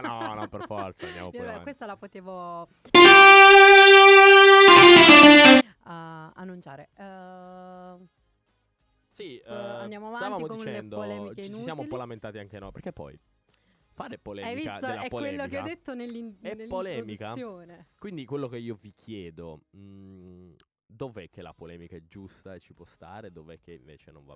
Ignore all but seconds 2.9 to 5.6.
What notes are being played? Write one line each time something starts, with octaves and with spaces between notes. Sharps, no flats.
F4
G4
F4
G4
F4
E4
D4
D4
C4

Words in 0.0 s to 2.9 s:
persa. No, no, per forza, andiamo pure. Questa la potevo uh,